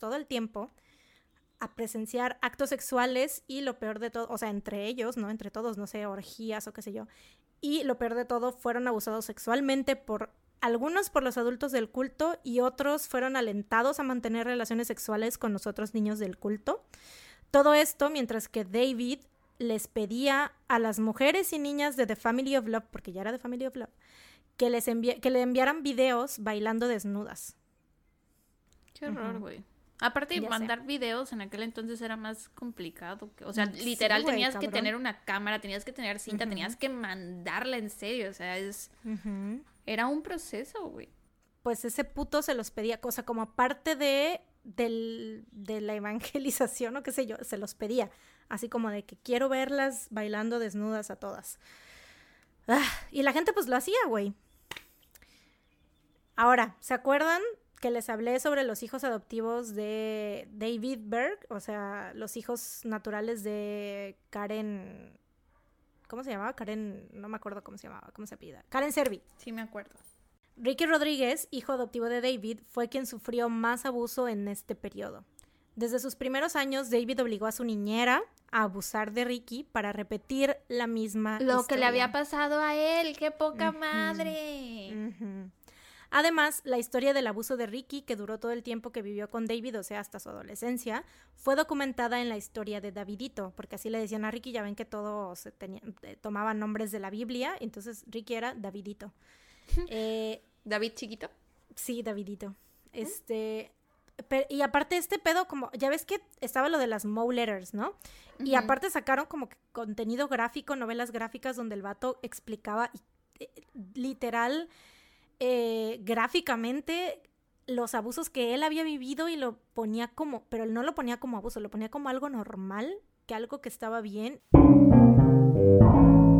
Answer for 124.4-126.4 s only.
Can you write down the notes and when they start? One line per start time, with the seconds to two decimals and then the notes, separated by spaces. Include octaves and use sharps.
124.54 C2 C#4 D4
124.90 B2 A#3 C4
125.17 C3 D#3
125.55 G2
125.80 E1 A2
125.94 G#1 E3 C#4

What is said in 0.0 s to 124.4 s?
todo el tiempo, a presenciar actos sexuales y lo peor de todo, o sea, entre ellos, ¿no? Entre todos, no sé, orgías o qué sé yo. Y lo peor de todo, fueron abusados sexualmente por algunos por los adultos del culto y otros fueron alentados a mantener relaciones sexuales con los otros niños del culto. Todo esto mientras que David les pedía a las mujeres y niñas de The Family of Love, porque ya era The Family of Love, que, les envi- que le enviaran videos bailando desnudas. Qué horror, güey. Aparte, sé. mandar videos en aquel entonces era más complicado. que- O sea, Sí, literal tenías que tener una cámara, tenías que tener cinta, tenías que mandarla en serio. O sea, es era un proceso, güey. Pues ese puto se los pedía, cosa como parte de, del- de la evangelización o qué sé yo, se los pedía. Así como de que quiero verlas bailando desnudas a todas. Ah, y la gente pues lo hacía, güey. Ahora, ¿se acuerdan que les hablé sobre los hijos adoptivos de David Berg? O sea, los hijos naturales de Karen... ¿Cómo se llamaba? Karen... No me acuerdo cómo se llamaba, cómo se apellida. Karen Servi. Sí, me acuerdo. Ricky Rodríguez, hijo adoptivo de David, fue quien sufrió más abuso en este periodo. Desde sus primeros años, David obligó a su niñera a abusar de Ricky para repetir la misma Lo que le había pasado a él, qué poca madre. Ujú. Además, la historia del abuso de Ricky, que duró todo el tiempo que vivió con David, o sea, hasta su adolescencia, fue documentada en la historia de Davidito, porque así le decían a Ricky, ya ven que todo se tenía, eh, tomaban nombres de la Biblia, entonces Ricky era Davidito. Eh, David chiquito. Sí, Davidito. Este. pe- y aparte este pedo, como, ya ves que estaba lo de las Moe Letters, ¿no? Y aparte sacaron como que contenido gráfico, novelas gráficas donde el vato explicaba eh, literal, eh, gráficamente los abusos que él había vivido y lo ponía como, pero él no lo ponía como abuso, lo ponía como algo normal, que algo que estaba bien